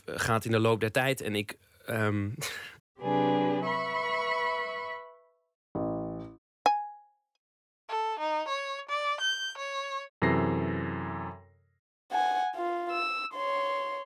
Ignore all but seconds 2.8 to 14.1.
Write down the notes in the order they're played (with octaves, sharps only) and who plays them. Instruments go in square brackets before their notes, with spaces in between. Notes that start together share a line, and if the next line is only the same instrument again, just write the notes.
[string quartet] C3 F#3 D4 G4 G#4 B4
B4 E5 B5 C#6
[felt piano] A1
[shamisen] G#5
[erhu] A4
D#4
C#5
D5
G6
C#5
[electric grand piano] F#2 C3 E3 A4 A#6 C7
[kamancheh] F#5 G#5
F4
E6
C#5 C6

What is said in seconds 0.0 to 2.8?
gaat in de loop der tijd. En ik. Ehm,